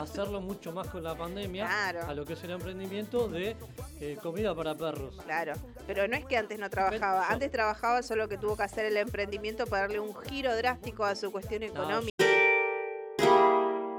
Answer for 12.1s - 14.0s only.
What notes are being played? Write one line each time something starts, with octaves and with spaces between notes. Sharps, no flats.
G4 A4 A#4 D5
G3 A#3 E4 G#4